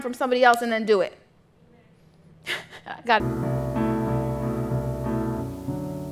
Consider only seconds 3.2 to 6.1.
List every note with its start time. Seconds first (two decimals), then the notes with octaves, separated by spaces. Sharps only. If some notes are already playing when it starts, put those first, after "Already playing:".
Already playing: C2 B2 A3 E4
3.43 C2
3.74 B2 A3 E4
4.07 C2
4.39 B2 A3 E4
4.71 C2
5.04 B2 A3 E4
5.36 F#2
5.67 D3 F#3